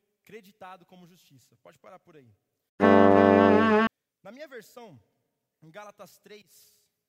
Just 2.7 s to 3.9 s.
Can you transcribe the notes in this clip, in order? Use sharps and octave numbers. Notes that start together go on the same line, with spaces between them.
G2 A3
A3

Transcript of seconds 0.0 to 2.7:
creditado como justiça. Pode parar por aí.